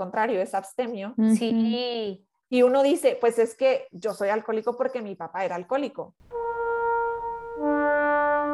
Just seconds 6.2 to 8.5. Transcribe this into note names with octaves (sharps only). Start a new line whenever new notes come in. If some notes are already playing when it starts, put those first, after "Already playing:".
A#4
D4